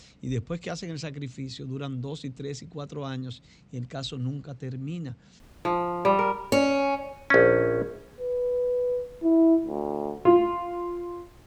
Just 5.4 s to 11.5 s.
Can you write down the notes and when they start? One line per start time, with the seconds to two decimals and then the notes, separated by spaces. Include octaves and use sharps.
5.65 F3
6.05 G3
6.19 A#4
6.52 C#4
7.30 A#1 C#4
8.20 B4
9.23 E4
9.66 D2
10.25 F4